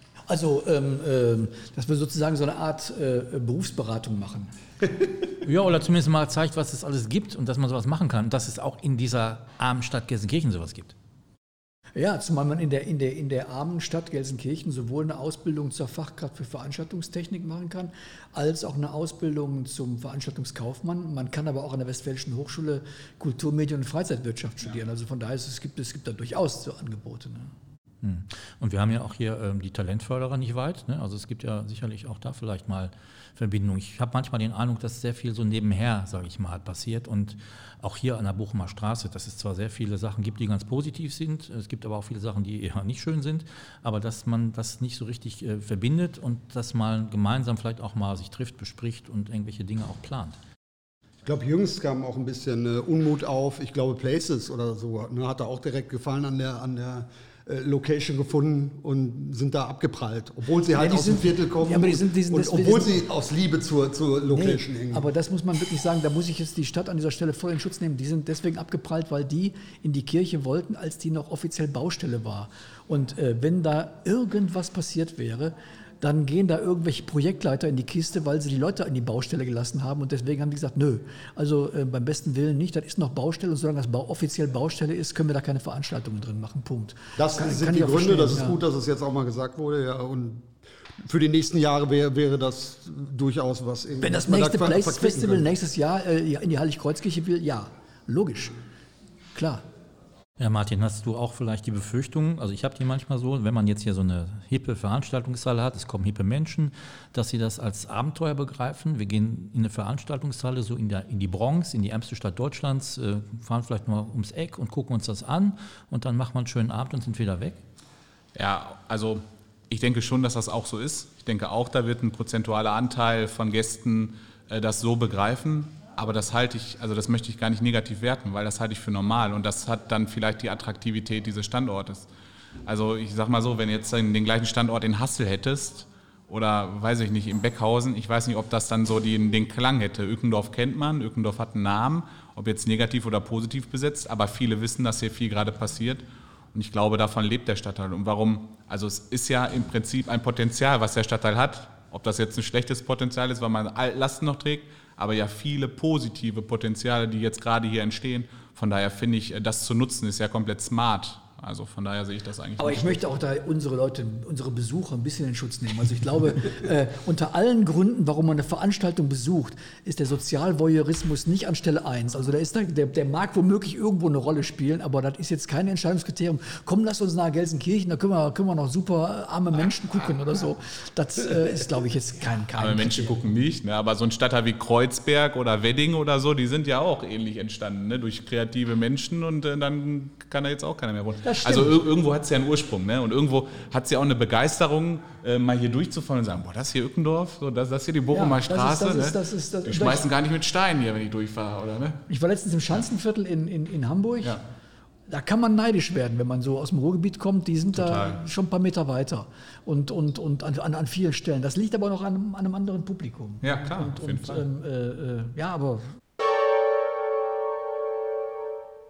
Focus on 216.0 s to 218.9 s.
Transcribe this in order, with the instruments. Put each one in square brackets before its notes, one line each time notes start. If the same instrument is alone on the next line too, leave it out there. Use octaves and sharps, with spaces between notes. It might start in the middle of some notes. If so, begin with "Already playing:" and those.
[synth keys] A4 A#4 C#5 D5 G5 C#6